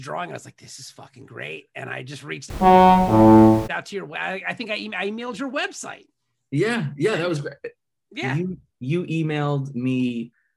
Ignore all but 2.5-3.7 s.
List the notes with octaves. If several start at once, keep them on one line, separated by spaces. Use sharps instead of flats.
F#3
A2